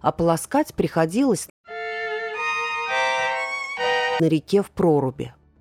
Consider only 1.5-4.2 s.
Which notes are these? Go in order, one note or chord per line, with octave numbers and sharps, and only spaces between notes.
A4 F5
A#4 A#5 C6 D#6
C5 E5 G5 A#5 D6
C#6
B4 D#5 F#5 G5 A#5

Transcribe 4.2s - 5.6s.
на реке в проруби.